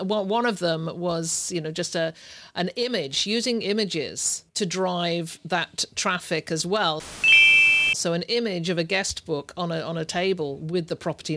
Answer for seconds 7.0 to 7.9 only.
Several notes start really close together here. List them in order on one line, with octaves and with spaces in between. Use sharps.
E7 G7 D7